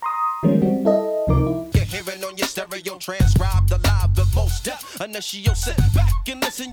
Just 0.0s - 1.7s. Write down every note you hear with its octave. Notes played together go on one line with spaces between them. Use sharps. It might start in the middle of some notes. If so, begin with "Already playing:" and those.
A#5 C6 D#6
D#3 F3 G3 G#3 A#3 C#4
G3 C4 F#4
E4 A4 D#5
C#2 C3 F3 D#4 A#4 D6
E4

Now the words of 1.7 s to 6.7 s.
You're hearing on your stereo, transcribed alive the Mos Def. Initial sit back and listen.